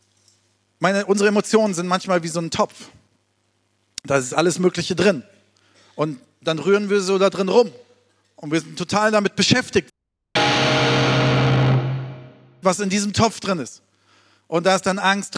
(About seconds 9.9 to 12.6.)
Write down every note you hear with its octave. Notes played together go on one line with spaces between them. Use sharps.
C3 D4 F4 A#4 D#5 G#5